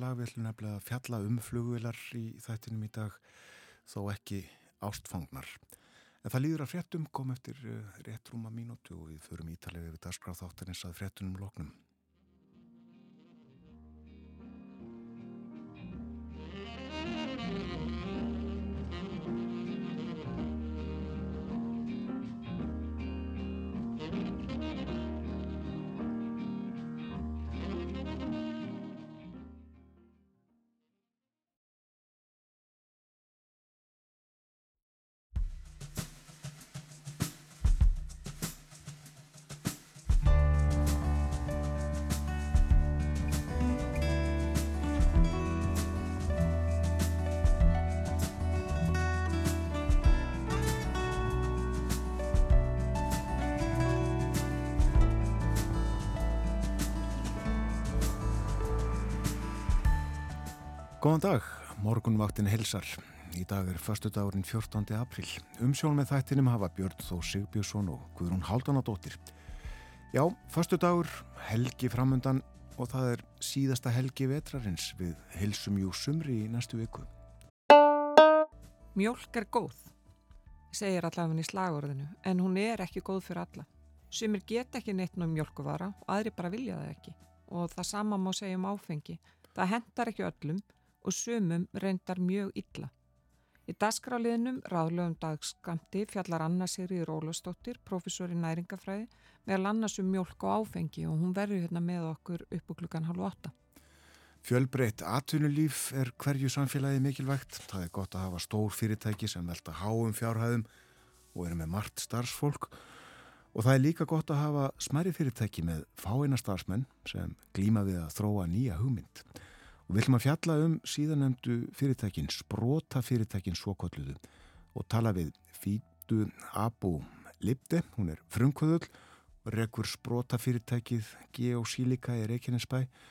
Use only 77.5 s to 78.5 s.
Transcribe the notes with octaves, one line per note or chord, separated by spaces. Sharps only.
D4
D#4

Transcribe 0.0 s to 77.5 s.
lag, við ætlum nefnilega að fjalla um flugvilar í þættinum í dag, þó ekki ástfangnar. En það líður að fréttum kom eftir uh, rétt rúma mínútu og við förum ítalega við dagskráð þáttanins að fréttunum loknum. Góðan dag, morgunvaktin helsar. Í dag er förstu dagurinn 14. april. Umsjón með þættinum hafa Björn Þó Sigbjörnsson og Guðrún Haldunadóttir. Já, förstu dagur, helgi framundan og það er síðasta helgi vetrarins við helsum jú sumri í næstu viku.